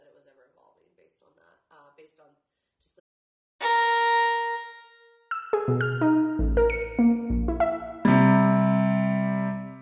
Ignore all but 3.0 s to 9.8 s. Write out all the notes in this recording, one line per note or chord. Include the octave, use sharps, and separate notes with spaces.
A#4
E6
G#4
B2
F6
D#4
A1
A#4
C#7
A#3
A#1
E4
E5
C3 G3